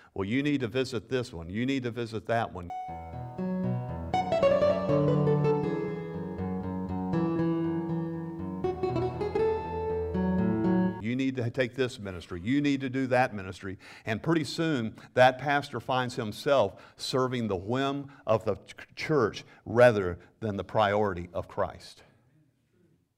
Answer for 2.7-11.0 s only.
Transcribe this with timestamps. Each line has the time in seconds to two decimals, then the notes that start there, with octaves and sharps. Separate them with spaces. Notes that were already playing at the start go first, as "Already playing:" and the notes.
Already playing: F#5
2.88 E2
3.13 B2
3.38 F#3
3.64 B2
3.89 E2
4.13 F#2 F#5
4.32 E5
4.39 F#2 C#5
4.51 D5
4.62 F#2 D5
4.70 E5
4.89 D3 C#5
5.08 B4
5.14 F#3
5.27 A4
5.38 F#2
5.44 A4
5.63 E3 G#4
5.88 E3
6.14 F#2
6.38 F#2
6.63 F#2
6.89 F#2
7.13 E3
7.39 E3
7.64 F#2
7.89 E3
8.14 F#2
8.39 F#2
8.64 E2 F#4
8.83 F#4
8.89 B2
8.96 E4
9.02 F#4
9.14 E2
9.21 G#4
9.35 G#4
9.39 E2 A4
9.64 E2
9.90 E2
10.14 F#3
10.38 A2
10.64 F#3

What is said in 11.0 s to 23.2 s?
You need to take this ministry. You need to do that ministry. And pretty soon, that pastor finds himself serving the whim of the church rather than the priority of Christ.